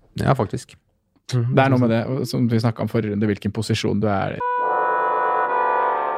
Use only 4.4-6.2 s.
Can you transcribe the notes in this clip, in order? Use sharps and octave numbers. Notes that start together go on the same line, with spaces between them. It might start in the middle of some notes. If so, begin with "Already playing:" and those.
Already playing: B4
F2 D3 F#3
D2 C3 F3 B4